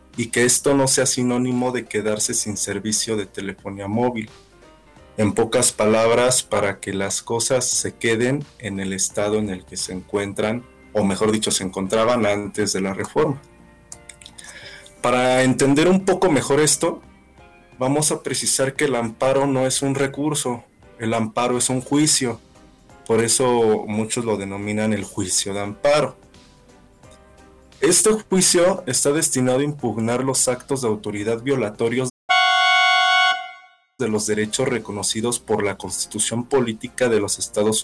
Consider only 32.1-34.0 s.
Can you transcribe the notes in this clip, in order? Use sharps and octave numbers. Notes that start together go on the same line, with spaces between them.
F5 F#5 C#6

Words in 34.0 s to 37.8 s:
de los derechos reconocidos por la Constitución Política de los Estados